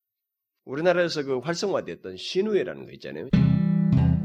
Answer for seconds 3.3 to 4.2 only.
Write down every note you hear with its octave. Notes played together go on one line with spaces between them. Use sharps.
E2 C3 E3 G3
E2 C3